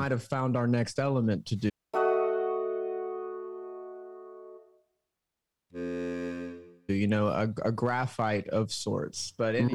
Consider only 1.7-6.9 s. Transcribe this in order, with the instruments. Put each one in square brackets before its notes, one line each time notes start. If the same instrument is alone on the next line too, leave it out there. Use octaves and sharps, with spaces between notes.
[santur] A3 F#4 D#5 F#5
[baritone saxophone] F2